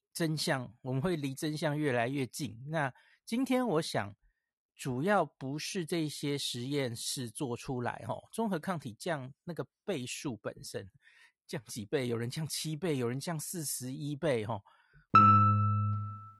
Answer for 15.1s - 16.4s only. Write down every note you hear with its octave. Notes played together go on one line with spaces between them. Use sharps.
G#2 E6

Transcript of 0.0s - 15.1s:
真相，我们会离真相越来越近。那今天我想，主要不是这些实验室做出来哦，中和抗体降那个倍数本身降几倍，有人降七倍，有人降四十一倍哦，